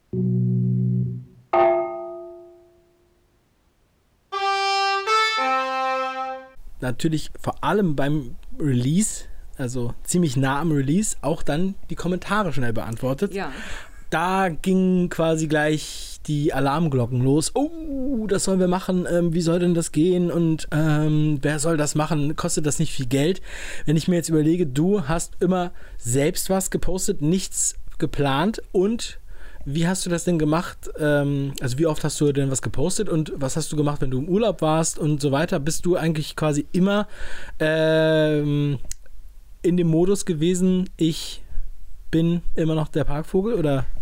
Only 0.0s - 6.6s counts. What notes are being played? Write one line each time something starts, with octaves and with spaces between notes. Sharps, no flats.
B2 F#3
F4 E5 G5 A5 A#5 D#6
G4
A4
C4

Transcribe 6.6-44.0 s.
natürlich vor allem beim Release, also ziemlich nah am Release, auch dann die Kommentare schnell beantwortet. Ja da ging quasi gleich die Alarmglocken los. Oh, das sollen wir machen. Ähm, wie soll denn das gehen? Und ähm, wer soll das machen? Kostet das nicht viel Geld? Wenn ich mir jetzt überlege, du hast immer selbst was gepostet, nichts geplant und wie hast du das denn gemacht? Ähm, also wie oft hast du denn was gepostet und was hast du gemacht, wenn du im Urlaub warst und so weiter? Bist du eigentlich quasi immer ähm, in dem Modus gewesen, ich bin immer noch der Parkvogel oder?